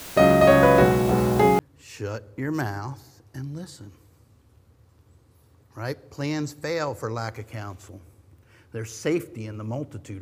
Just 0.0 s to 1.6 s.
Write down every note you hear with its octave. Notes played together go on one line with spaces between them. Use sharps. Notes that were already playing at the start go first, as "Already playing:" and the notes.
C#2 C#3 F#3 D#5
D#5
C#2 C#3 F#3 C#5
B4
B1 B2 G#3 F#4
B1 B2 G#3
C#3 F#3 G#4